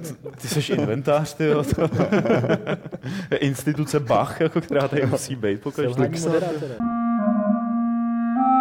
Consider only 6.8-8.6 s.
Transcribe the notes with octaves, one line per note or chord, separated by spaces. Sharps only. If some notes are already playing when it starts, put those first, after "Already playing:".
Already playing: A#3
G#3
A#3
G#3
A#3
C4